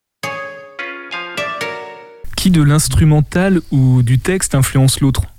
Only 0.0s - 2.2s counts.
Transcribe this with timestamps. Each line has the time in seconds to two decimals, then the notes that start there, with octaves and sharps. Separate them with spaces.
0.23 G#4 C#5
0.79 C#4 F4 B4
1.11 F3 F5 G#5
1.37 D5 E5
1.61 F#4 A#4 C#5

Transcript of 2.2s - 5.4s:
Qui de l'instrumental ou du texte influence l'autre?